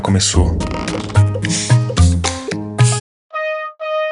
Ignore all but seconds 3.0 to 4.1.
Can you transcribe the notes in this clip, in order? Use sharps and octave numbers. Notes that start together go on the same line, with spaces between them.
D#5
D#5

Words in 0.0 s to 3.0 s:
começou.